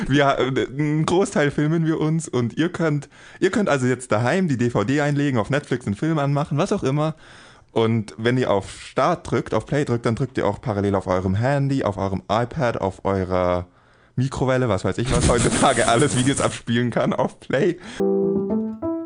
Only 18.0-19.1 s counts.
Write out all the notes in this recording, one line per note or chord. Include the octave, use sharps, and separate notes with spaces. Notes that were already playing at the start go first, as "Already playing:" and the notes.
Already playing: G3 B3 E4 G4 B4
E3
G3
A3
E4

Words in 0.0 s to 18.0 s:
wir, einen Großteil filmen wir uns und ihr könnt, ihr könnt also jetzt daheim die DVD einlegen, auf Netflix einen Film anmachen, was auch immer. Und wenn ihr auf Start drückt, auf Play drückt, dann drückt ihr auch parallel auf eurem Handy, auf eurem iPad, auf eurer Mikrowelle, was weiß ich, was heutzutage alles Videos abspielen kann auf Play.